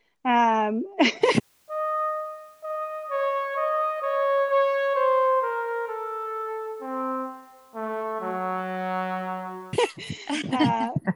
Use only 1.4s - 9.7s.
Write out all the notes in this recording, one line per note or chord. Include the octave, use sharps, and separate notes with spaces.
D#5
D#5
C#5
D#5
C#5
C#5
C5
A#4
A4
C4
A3
F#3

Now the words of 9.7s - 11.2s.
uh,